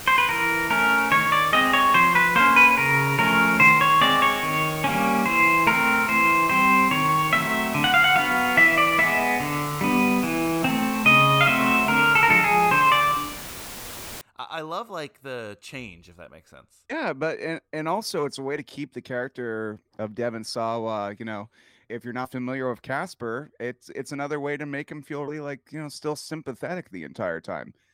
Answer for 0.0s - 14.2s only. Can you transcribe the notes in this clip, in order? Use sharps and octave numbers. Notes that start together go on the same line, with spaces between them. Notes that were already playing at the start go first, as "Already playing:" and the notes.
C5
B4
E3 A#4
A3 C#4 A#4
D#3 C#5
D5
G#3 C4 D#5
C#5
F3 C5
B4
A#3 C#4 C5
B4
C#3 A#4
F3 A3 C#4 A#4
D#3 C5
C#5
G#3 C4 D5
C#5
D#3
G3 A#3 C#4
E3 C5
A3 C4 A#4
E3 C5
G3 C4 C5
D#3 C#5
F#3 A3 C4 E5
D3
F#5
F5
F#5
F#3 B3 F5
E3 E5
D5
G#3 B3 E5
D3
G3 B3
E3
A3 C4
C#3 D#5
F5
F#3 A3 C4 E5
D3 A#4
A4
A#4
F3 G#3 A4
G#4
D3 C5
D5